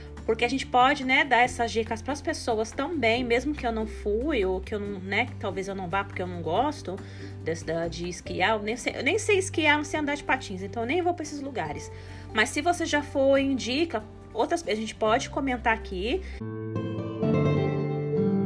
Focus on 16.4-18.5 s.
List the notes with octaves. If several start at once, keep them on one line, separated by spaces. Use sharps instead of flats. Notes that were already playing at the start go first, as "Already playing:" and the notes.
Already playing: A2 A3
C5
D5
D3 A3 E5
C5
C5
G4
A2 G3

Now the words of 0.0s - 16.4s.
porque a gente pode, né, dar essas dicas para as pessoas também, mesmo que eu não fui ou que eu não, né, que talvez eu não vá porque eu não gosto desse, de esquiar, eu nem sei, eu nem sei esquiar, não sei andar de patins, então eu nem vou para esses lugares. Mas se você já foi, indica outras a gente pode comentar aqui,